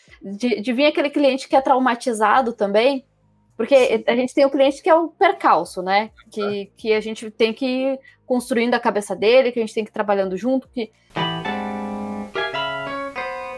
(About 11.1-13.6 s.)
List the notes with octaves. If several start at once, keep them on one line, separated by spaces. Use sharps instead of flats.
A2 E3 B3 G4 B5
G2 G3 G#3 C4 F#5 A5
G4 A#4 E5 F5 G#5
C#3 E5 F5 B5
C#4 C#5
B3 C5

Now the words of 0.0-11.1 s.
De, de vir aquele cliente que é traumatizado também, porque a gente tem o cliente que é o percalço, né? Que, que a gente tem que ir construindo a cabeça dele, que a gente tem que ir trabalhando junto, que